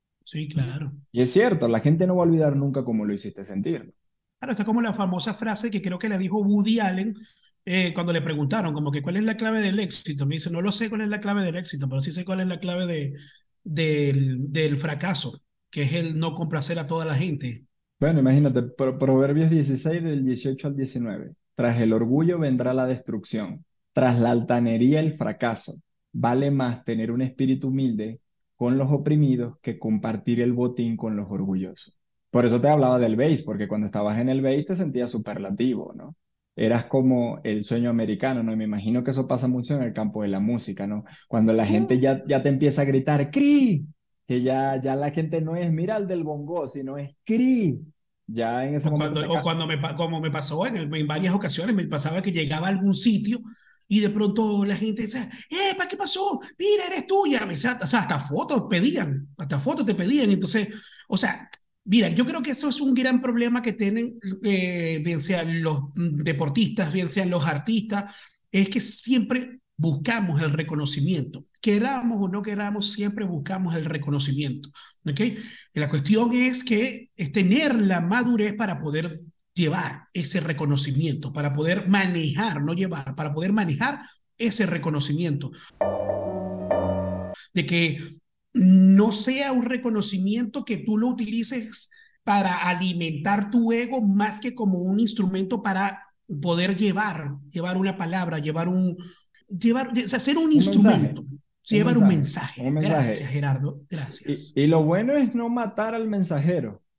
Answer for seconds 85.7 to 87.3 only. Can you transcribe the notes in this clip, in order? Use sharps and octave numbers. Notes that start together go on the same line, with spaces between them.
G2 D5
C5
D5
F#3
D#5
F#2 D5
D#5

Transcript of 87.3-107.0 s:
de que no sea un reconocimiento que tú lo utilices para alimentar tu ego más que como un instrumento para poder llevar, llevar una palabra, llevar un, llevar, o sea, ser un, instrumento. llevar un mensaje. Gracias, Gerardo. Gracias. Y, lo bueno es no matar al mensajero.